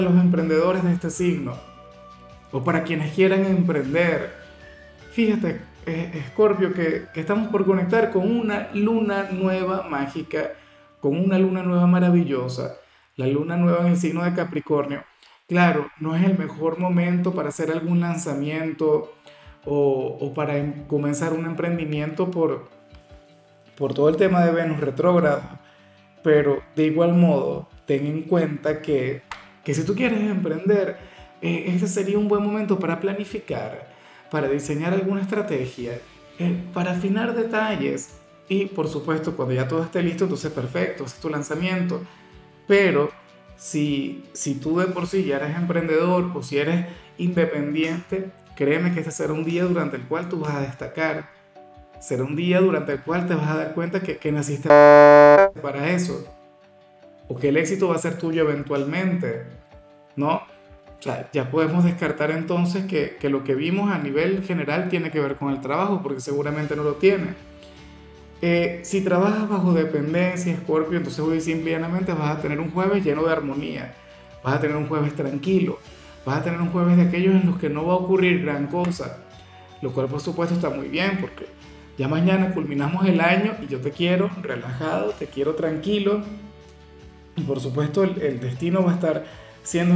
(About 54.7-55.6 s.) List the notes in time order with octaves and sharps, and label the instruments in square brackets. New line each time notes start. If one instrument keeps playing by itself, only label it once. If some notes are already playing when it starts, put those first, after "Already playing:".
Already playing: [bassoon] D3
G3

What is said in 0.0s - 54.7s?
los emprendedores de este signo o para quienes quieran emprender. Fíjate, Escorpio, que, que estamos por conectar con una luna nueva mágica con una luna nueva maravillosa, la luna nueva en el signo de Capricornio, claro, no es el mejor momento para hacer algún lanzamiento o, para em, comenzar un emprendimiento por, por todo el tema de Venus retrógrado, pero de igual modo, ten en cuenta que, que si tú quieres emprender, eh, este sería un buen momento para planificar, para diseñar alguna estrategia, eh, para afinar detalles, y por supuesto, cuando ya todo esté listo, entonces perfecto, es tu lanzamiento. Pero si, si tú de por sí ya eres emprendedor o si eres independiente, créeme que este será un día durante el cual tú vas a destacar. Será un día durante el cual te vas a dar cuenta que, que naciste